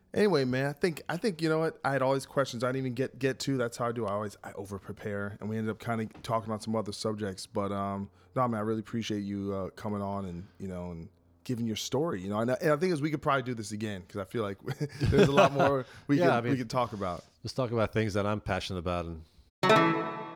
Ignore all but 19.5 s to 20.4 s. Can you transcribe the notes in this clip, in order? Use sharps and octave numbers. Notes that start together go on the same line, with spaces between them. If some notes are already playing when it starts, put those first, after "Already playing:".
F#3
A3
E3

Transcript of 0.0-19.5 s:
anyway man i think i think you know what? I had all these questions i didn't even get get to. That's how i do. I always i over prepare and we ended up kind of talking about some other subjects but um no man i really appreciate you uh coming on and you know and giving your story you know? And, I- and i think is we could probably do this again because i feel like there's a lot more we Yeah, can I mean- we can talk about. Let's talk about things that I'm passionate about, and